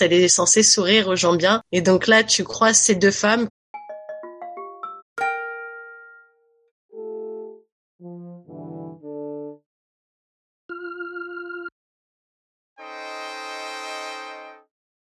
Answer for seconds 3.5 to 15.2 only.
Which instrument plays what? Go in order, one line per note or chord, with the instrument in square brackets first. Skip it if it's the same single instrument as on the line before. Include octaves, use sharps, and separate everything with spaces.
[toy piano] G#5
D#5
D#5
F4
F5
G4
E6
[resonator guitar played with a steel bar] A#4 G5 [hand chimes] F6 A#6
[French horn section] A3 F4 G4 A4
F3
G2 B2 D3 E3
D3 D4 A4
[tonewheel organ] F4 F6
[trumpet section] C#4 D#4 A4 C5 D#5 G5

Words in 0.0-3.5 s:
elle est censée sourire aux gens bien et donc là tu crois ces deux femmes